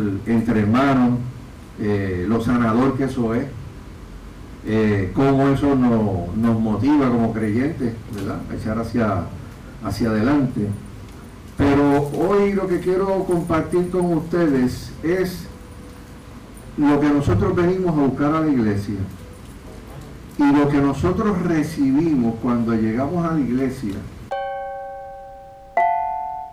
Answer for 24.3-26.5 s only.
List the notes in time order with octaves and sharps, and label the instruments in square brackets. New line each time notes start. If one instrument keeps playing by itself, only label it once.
[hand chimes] C#5 G5
[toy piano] F5 [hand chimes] F#5 A5